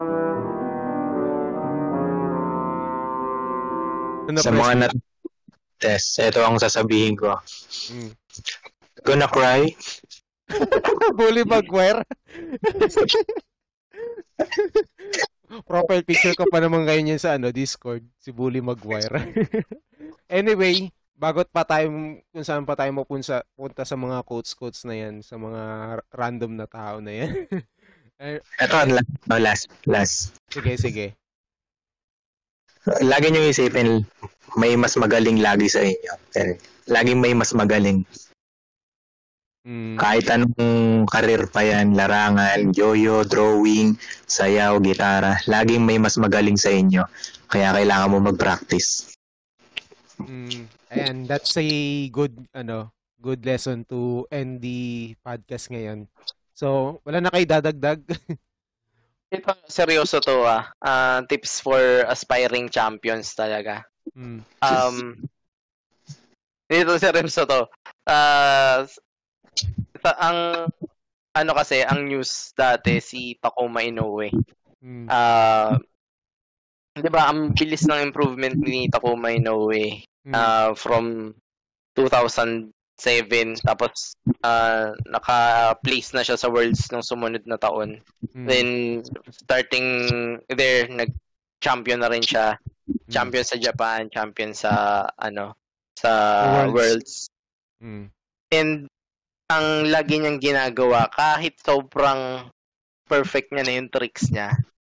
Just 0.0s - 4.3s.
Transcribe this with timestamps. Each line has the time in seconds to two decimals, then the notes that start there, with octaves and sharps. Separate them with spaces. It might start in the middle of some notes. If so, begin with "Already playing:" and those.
Already playing: E3 B3 D4
0.08 G3
0.34 A#2 D#3
0.60 B3
0.86 D4
1.12 D3 F#3
1.37 A#3
1.50 D#3
1.63 D3
1.89 F2 C#3
2.15 F#3
2.28 C3
2.40 A#3
2.66 E4
2.92 G4
3.18 B3
3.44 F#3
3.69 E4
3.95 G4